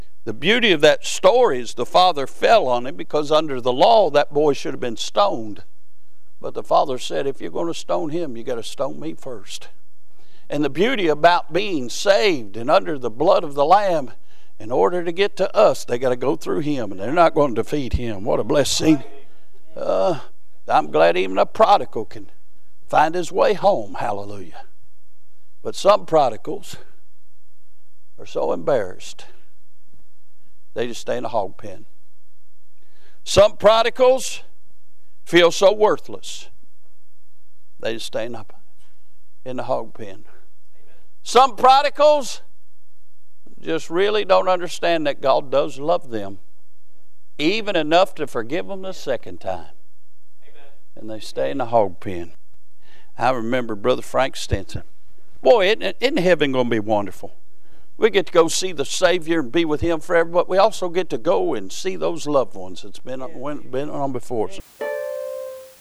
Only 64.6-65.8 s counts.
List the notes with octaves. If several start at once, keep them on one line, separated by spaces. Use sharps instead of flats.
A4 C5 D5